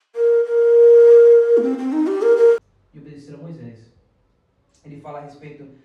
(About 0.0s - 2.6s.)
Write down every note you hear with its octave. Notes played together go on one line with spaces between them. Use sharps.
A#4
A#4
A#3
C4
C4
D#4
G4
A#4
A#4